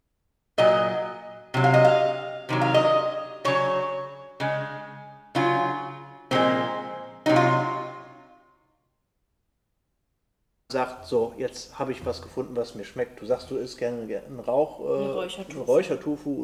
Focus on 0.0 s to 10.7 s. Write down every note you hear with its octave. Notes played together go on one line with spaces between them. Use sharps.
A#2 F#3 D#5
C3 F#3
F5
D#5
F5
C3 D#3 F#3
F5
D#5
C#3 F#3 C#5
C#3 G#3
C#3 F#3 F4
A#2 F3 G#3 C4
C3 F#3 D#4
F4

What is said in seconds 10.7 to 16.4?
sagt, so, jetzt habe ich was gefunden, was mir schmeckt. Du sagst, du isst gerne einen Rauch, äh, Räuchertofu. Räuchertofu